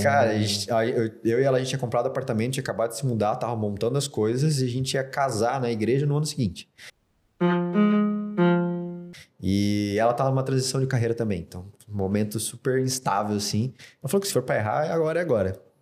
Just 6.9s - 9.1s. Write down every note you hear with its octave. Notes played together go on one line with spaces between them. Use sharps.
F3
G#3
F3